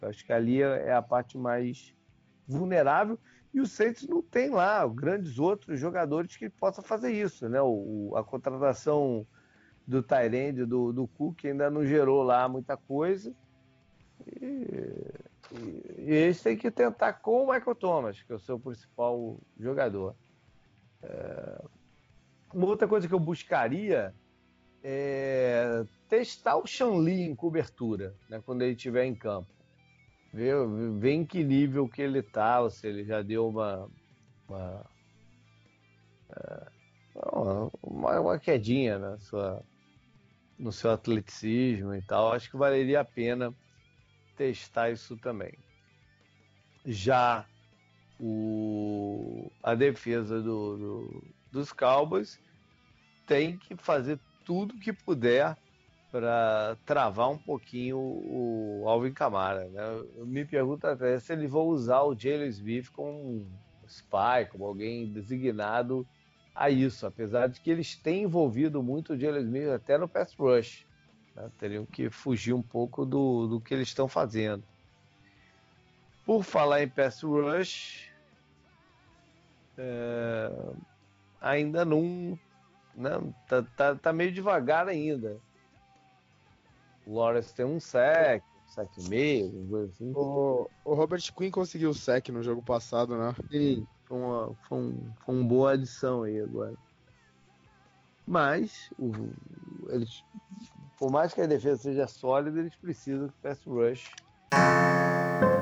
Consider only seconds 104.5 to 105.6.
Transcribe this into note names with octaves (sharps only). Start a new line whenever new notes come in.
F2 C#3
G#1 C5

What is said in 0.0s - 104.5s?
Eu acho que ali é a parte mais vulnerável e o Saints não tem lá grandes outros jogadores que possam fazer isso, né? O, a contratação do Tyrande, do, do Cook, ainda não gerou lá muita coisa. E, e, e eles têm que tentar com o Michael Thomas, que é o seu principal jogador. É, uma outra coisa que eu buscaria é testar o Shanli em cobertura, né, quando ele estiver em campo ver, ver em que nível que ele tá, se ele já deu uma. uma, é, uma, uma quedinha na sua, no seu atleticismo e tal. Acho que valeria a pena testar isso também. Já o, a defesa do, do, dos Cowboys tem que fazer tudo que puder para travar um pouquinho o Alvin Kamara. Né? Eu me pergunto até se eles vão usar o Jalen Smith como um spy, como alguém designado a isso, apesar de que eles têm envolvido muito o Jalen Smith até no pass rush. Né? Teriam que fugir um pouco do, do que eles estão fazendo. Por falar em pass rush, é, ainda não, não né? tá, tá, tá meio devagar ainda. O Lawrence tem um sec, um sec e meio, coisa assim. O, o Robert Quinn conseguiu o sec no jogo passado, né? Sim, foi uma, foi um, foi uma boa adição aí agora. Mas, o, eles, por mais que a defesa seja sólida, eles precisam que o pass rush